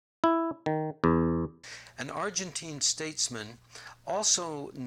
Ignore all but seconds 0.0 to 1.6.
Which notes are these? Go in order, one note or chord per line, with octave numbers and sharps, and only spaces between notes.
E4
D#3
E2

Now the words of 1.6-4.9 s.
an Argentine statesman also